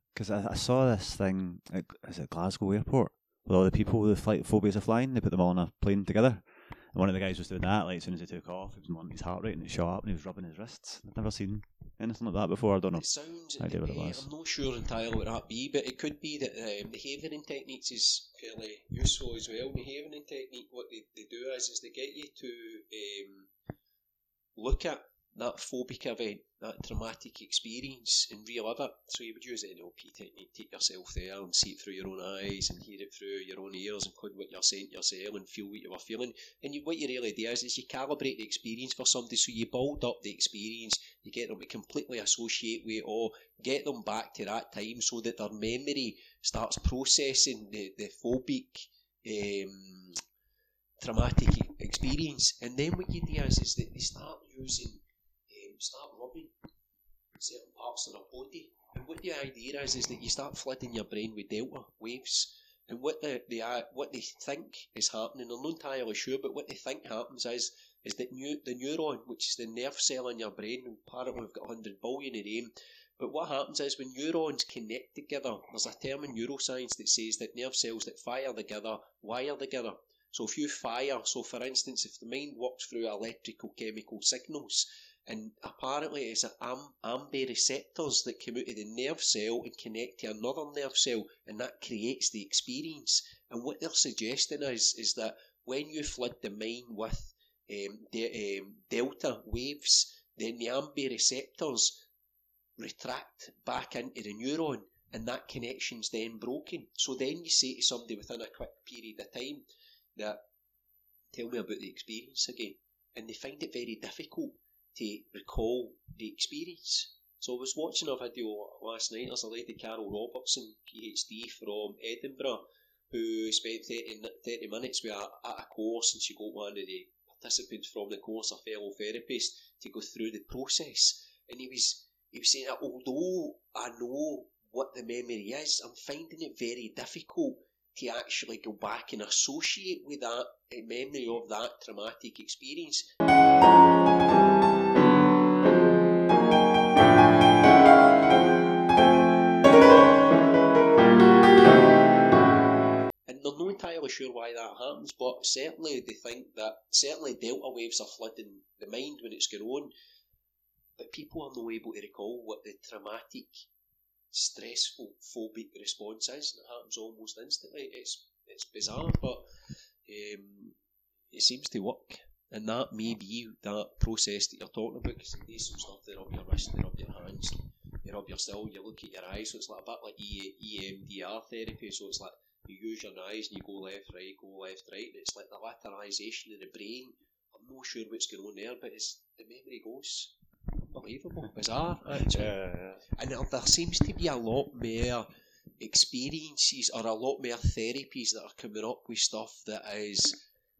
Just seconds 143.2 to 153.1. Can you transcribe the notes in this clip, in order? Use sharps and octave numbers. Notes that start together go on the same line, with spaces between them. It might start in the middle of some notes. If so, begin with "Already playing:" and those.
Already playing: E3 G#3 C#4
F#5
F3 G#3 C#4 A#5
G#5
G#5
E3 G3 C4 A5
A5
D3 F#3 B3
F3 G#3 C4
F#3 A#3 D#4 G#5
G5
G5
A2 F3 A3 D4 G5
G#5
G5
D#3 G#3 C#4 E4 F#5
F5
F#5
F3 G#3 C4 G5
G#5
F3 A3 C4 G5
D#3 G#3 C#4 C#5
A#4
B4
C5
C#5
E3 G#3 C#4 E4
B4
A#4
A#2 G3 A#3 G4
F#4
G4
F#4
C3 E3 A3 C4 D#4 G4
A2 E3 G#3 C#4 E4 F#4